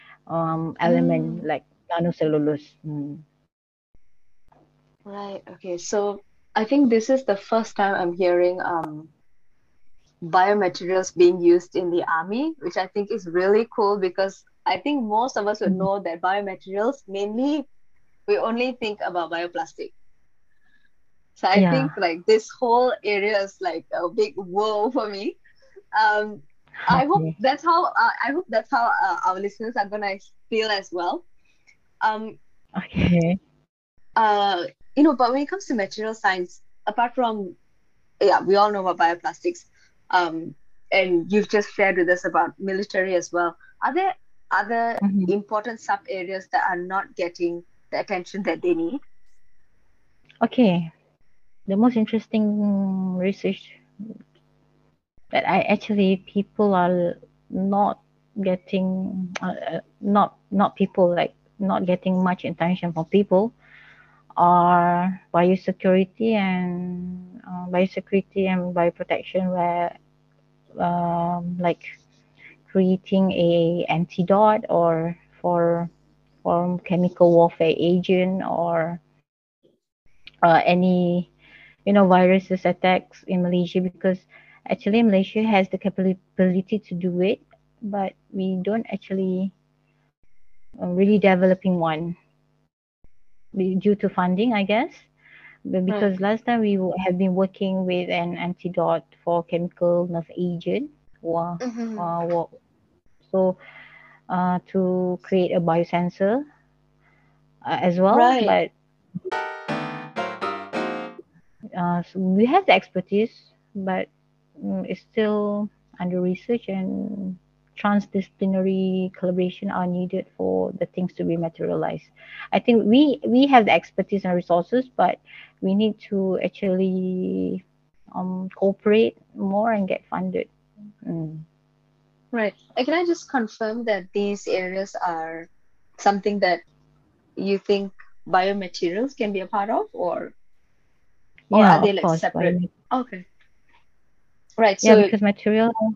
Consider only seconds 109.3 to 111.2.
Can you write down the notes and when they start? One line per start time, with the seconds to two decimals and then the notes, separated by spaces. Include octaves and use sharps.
109.32 G4 A4 A#4 D#5 F#5 A5
109.68 D3 D#3 A3 B3 D4
110.16 A2 F#3 A#4 C5 F5
110.41 G2 G3 F4 A#4 D#6 E6
110.73 F3 G#3 A#3 C4 D#4 F#4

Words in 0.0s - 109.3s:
um, element Mm. like nanocellulose. Mm. Right. Okay. So I think this is the first time I'm hearing um biomaterials being used in the army, which I think is really cool because I think most of us would know that biomaterials mainly we only think about bioplastic. So I Yeah. think like this whole area is like a big whoa for me. Um, I hope that's how uh, I hope that's how uh, our listeners are gonna feel as well. Um, Okay. uh, you know, but when it comes to material science, apart from yeah, we all know about bioplastics, um, and you've just shared with us about military as well. Are there other Mhm. important sub areas that are not getting the attention that they need? Okay. The most interesting research that I actually people are not getting uh, uh, not not people like not getting much attention from people are biosecurity and uh, biosecurity and bioprotection where um, like creating a antidote or for for chemical warfare agent or uh, any you know viruses attacks in Malaysia because actually Malaysia has the capability to do it but we don't actually really developing one due to funding I guess But because last time we have been working with an antidote for chemical nerve agent Mm-hmm. uh, so uh, to create a biosensor uh, as well Right. but